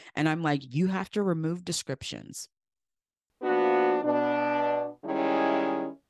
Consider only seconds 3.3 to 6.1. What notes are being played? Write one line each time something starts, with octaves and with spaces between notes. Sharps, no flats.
F3 A#3 B3 D4 F#4
B2 D4
D#3 G3 G#3 C#4 E4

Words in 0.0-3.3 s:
And I'm like, you have to remove descriptions.